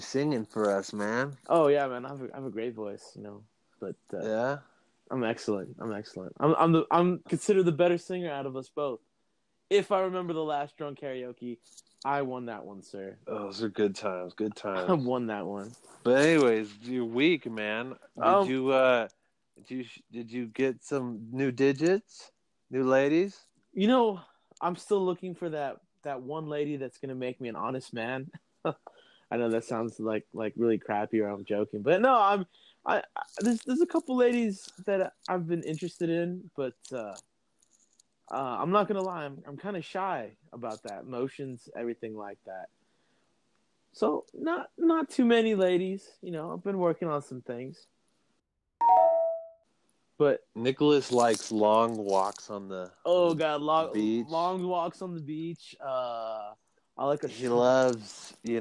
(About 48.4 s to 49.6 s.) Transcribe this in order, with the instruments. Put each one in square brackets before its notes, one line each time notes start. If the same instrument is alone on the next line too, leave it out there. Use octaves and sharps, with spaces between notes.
[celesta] A#5
F#5
E5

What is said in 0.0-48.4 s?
singing for us, man? Oh yeah, man. I have a, I have a great voice. You know, but uh, Yeah. I'm excellent. I'm excellent. I'm, I'm the, I'm considered the better singer out of us both. If I remember the last drunk karaoke, I won that one, sir. Oh, those are good times. Good times. I won that one. But anyways, your week, man. Did Um, you uh did you did you get some new digits? New ladies? You know, I'm still looking for that that one lady that's gonna make me an honest man. I know that sounds like like really crappy or I'm joking, but no, I'm I, I there's there's a couple ladies that I've been interested in, but uh, uh, I'm not gonna lie, I'm I'm kind of shy about that motions, everything like that. So not not too many ladies, you know. I've been working on some things,